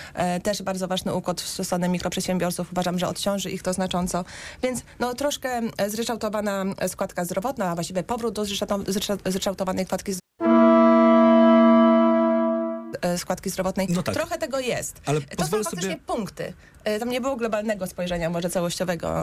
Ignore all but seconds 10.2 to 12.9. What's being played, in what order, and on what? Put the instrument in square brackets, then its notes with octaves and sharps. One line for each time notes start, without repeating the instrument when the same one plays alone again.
[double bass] A#3 [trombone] E4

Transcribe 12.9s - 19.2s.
e, składki zdrowotnej. No tak. Trochę tego jest. Ale to są faktycznie sobie- punkty. Tam nie było globalnego spojrzenia, może całościowego.